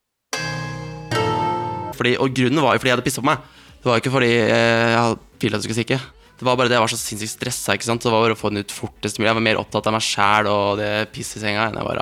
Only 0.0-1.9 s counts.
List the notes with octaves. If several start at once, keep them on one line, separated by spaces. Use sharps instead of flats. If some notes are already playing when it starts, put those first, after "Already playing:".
B1 D#3 C5 G#5
G2 A#2 D#3 F3 D#4 A4
D#3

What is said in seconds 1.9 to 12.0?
Fordi, og grunnen var jo fordi jeg hadde pissa på meg. Det var jo ikke fordi eh, jeg ville at du skulle stikke. Det var bare det jeg var så sinnssykt stressa. ikke sant? Så det var bare å få den ut fortest mulig. Jeg var mer opptatt av meg sjæl og det pisset i senga enn jeg var